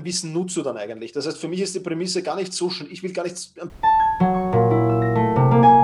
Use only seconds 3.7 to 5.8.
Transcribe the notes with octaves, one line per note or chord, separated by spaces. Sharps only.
A5
G#6
F#3
C#6
A#2
E4
E6
A#6
A3
C3
A#3
G#5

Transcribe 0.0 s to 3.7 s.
Wissen nutzt du dann eigentlich? Das heißt, für mich ist die Prämisse gar nicht so, ich will gar nicht ein